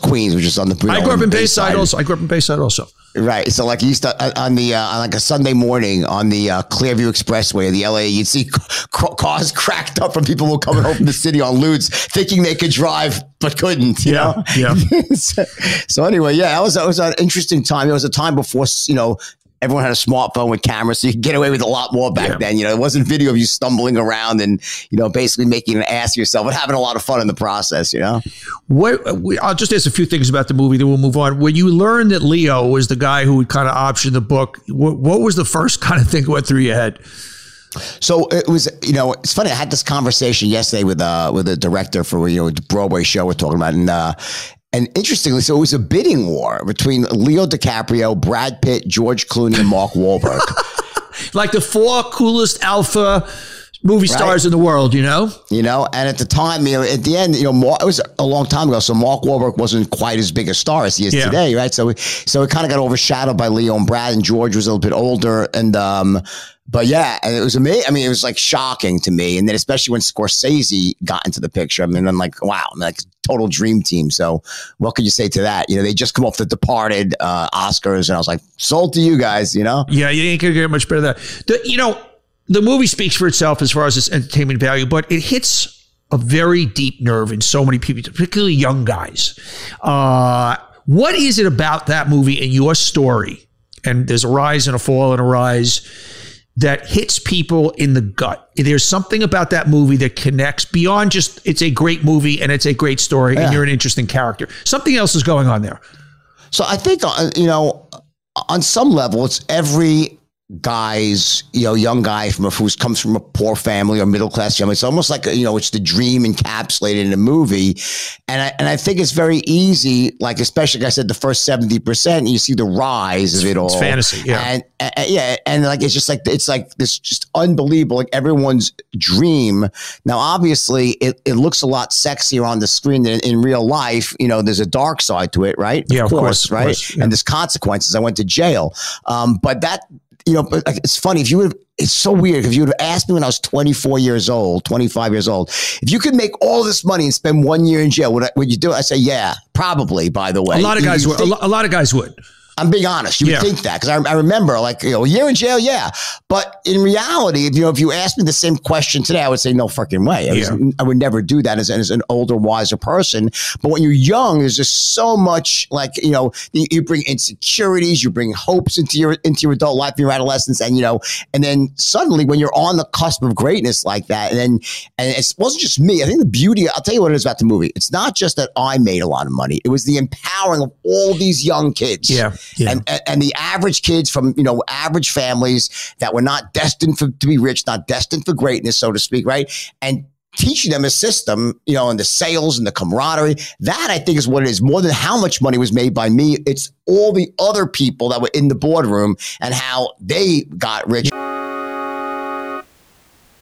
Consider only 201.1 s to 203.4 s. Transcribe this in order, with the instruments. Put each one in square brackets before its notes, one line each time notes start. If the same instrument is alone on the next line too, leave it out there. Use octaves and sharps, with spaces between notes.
[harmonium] C#4 G#4 [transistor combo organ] F#4 D#5